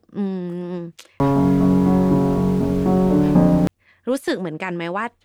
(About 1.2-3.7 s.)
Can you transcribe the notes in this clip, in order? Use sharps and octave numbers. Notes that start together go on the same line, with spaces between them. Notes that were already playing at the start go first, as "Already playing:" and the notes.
Already playing: C#3
F#2
F#2
F#3
C#3
F#2
F#2
F#3
D3
F2